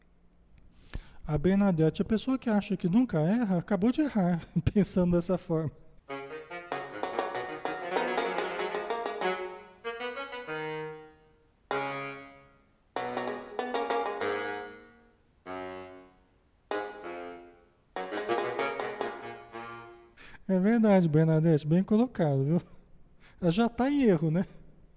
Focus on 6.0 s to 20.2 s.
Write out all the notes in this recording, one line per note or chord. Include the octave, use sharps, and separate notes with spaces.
C#3
D#3
F3
C#3 F#3
G#2
F#3
A#2
F#3
B2 F#3
D#3
D#3 F#3
F3
F#3
F3 B3 D#4
F#3
F3 A#3 C#4
F#3
F3
F#3 G#3
F3
F#3 G#3
F3
G#3
A#3
G#3
F#3 G#3
A#3
B3
C#4
B3
D#3
C#3 G#3
B2 F#3
F#3
G#3
B3
A#3 C#4
A#3 C#4
G#3
G#2 A#3
F#2
G#2 G#3
F2
F#2 F#3
G#2
G#3
A#2
G#3
B2
C#3 A#3
B2 G#3
A#2 G#3
A#2
A#2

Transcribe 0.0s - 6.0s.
A Bernadette, a pessoa que acha que nunca erra, acabou de errar, pensando dessa forma.